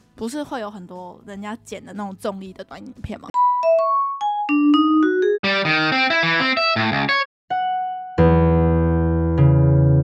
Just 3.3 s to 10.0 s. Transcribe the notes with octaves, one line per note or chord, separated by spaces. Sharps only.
B5
E5
C#6
G#5
D4
D#4
F#4
G#4
G3
D#3
C4
E4
E3
C4
E5
A2
C#2
C#5
F#5
E2
C#3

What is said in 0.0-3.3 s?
不是会有很多人家剪的那种综艺的短影片吗？